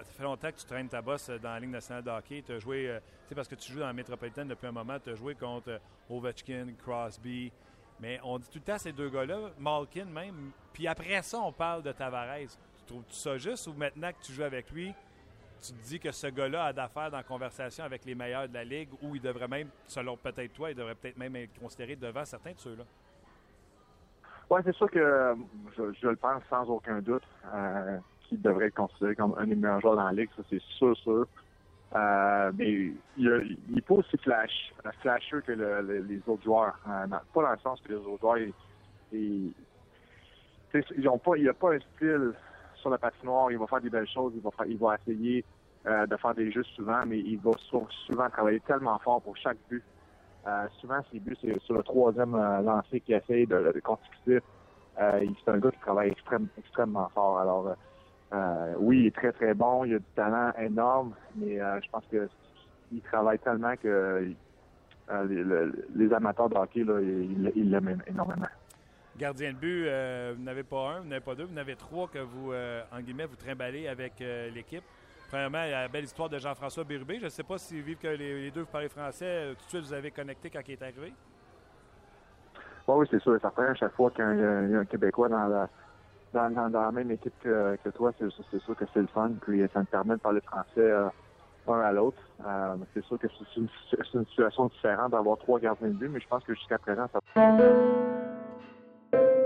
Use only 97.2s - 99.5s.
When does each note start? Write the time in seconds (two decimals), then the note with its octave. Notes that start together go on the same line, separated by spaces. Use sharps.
97.36 A3
97.58 B3
99.13 C4